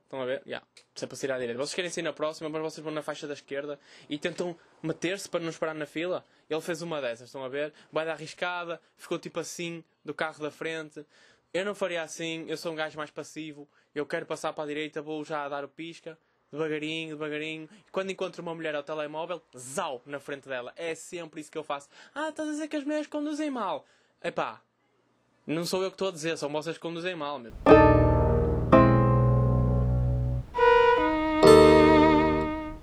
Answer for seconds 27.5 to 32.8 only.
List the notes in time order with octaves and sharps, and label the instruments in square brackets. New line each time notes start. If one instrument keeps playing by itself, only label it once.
[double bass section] A#1 D#2 A#2 [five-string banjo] D4 D#4 A4
[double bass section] B1 [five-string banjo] G#3 C4 E4
[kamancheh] A#4 B4
D#4
[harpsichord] D#2 A4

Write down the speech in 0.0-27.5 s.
Estão a ver? Yeah. Se é para sair à direita. Vocês querem sair na próxima, mas vocês vão na faixa da esquerda e tentam meter-se para não esperar na fila. Ele fez uma dessas, estão a ver? Vai dar arriscada, ficou tipo assim, do carro da frente. Eu não faria assim, eu sou um gajo mais passivo. Eu quero passar para a direita, vou já dar o pisca. Devagarinho, devagarinho. E quando encontro uma mulher ao telemóvel, zau, na frente dela. É sempre isso que eu faço. Ah, estás a dizer que as mulheres conduzem mal. Epá, não sou eu que estou a dizer, são vocês que conduzem mal, meu.